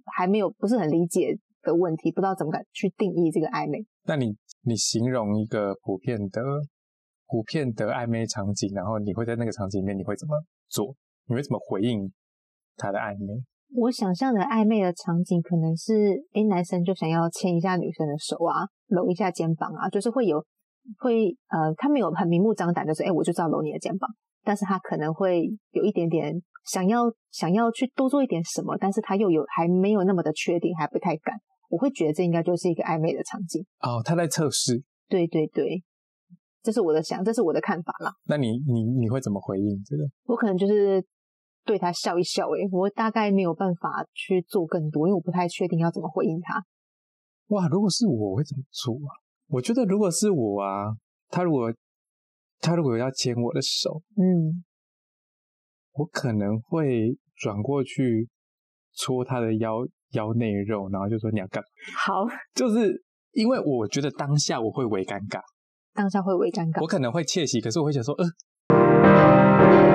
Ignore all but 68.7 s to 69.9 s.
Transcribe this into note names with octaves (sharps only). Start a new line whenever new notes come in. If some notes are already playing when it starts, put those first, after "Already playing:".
Already playing: C3 D#3 G3 A#3 F4
C3 G3 C4 D#4
D#3 G3 C#4 F4